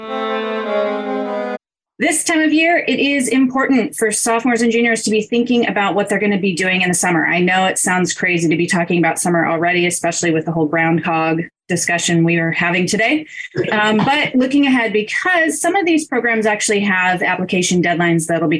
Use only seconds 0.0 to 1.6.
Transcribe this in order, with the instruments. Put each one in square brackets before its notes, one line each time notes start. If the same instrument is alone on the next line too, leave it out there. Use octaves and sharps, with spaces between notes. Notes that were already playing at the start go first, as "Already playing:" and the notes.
Already playing: [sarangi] A3
[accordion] C4
C4
B3
C4
[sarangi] G#3 [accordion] C#4
[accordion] C4
[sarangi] G#3 [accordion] C4
[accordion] B3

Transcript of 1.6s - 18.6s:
This time of year, it is important for sophomores and juniors to be thinking about what they're going to be doing in the summer. I know it sounds crazy to be talking about summer already, especially with the whole groundhog discussion we are having today. Um, but looking ahead, because some of these programs actually have application deadlines that'll be